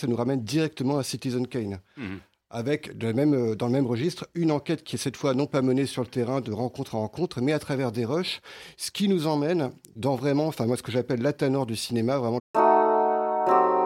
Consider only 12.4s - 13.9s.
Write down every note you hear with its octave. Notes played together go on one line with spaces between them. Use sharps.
A3 D#4 F#4
F#3 C4 G4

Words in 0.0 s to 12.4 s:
ça nous ramène directement à Citizen Kane. Mhm avec euh, dans le même registre une enquête qui est cette fois non pas menée sur le terrain de rencontre en rencontre, mais à travers des rushs, ce qui nous emmène dans vraiment, enfin moi ce que j'appelle l'atanor du cinéma, vraiment